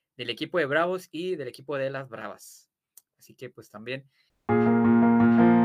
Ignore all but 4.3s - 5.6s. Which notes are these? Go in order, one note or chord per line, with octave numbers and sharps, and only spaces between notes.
A#2 G#4
A#3
A#2
A#3
A#2
F3 A#3